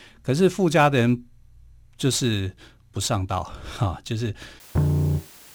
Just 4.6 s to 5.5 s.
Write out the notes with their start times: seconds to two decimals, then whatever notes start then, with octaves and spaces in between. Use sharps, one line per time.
4.75 F2 D3